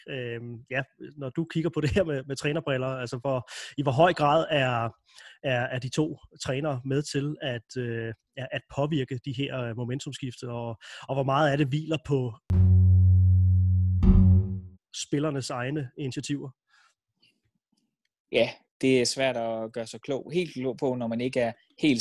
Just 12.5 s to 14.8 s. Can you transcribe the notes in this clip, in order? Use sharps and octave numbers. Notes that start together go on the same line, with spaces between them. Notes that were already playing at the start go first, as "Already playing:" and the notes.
Already playing: F#2
F#2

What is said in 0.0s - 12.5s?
Øh, ja, når du kigger på det her med, med trænerbriller, altså hvor, i hvor høj grad er, er, er de to trænere med til at, øh, at påvirke de her øh, momentumskifte, og, og hvor meget af det hviler på